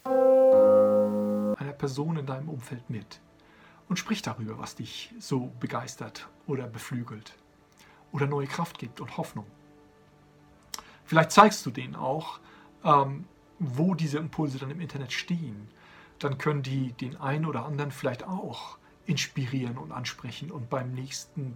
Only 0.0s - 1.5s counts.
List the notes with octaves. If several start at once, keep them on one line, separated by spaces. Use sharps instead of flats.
C4
G#2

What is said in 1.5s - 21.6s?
einer Person in deinem Umfeld mit und sprich darüber, was dich so begeistert oder beflügelt oder neue Kraft gibt und Hoffnung. Vielleicht zeigst du denen auch, ähm, wo diese Impulse dann im Internet stehen. Dann können die den einen oder anderen vielleicht auch inspirieren und ansprechen und beim nächsten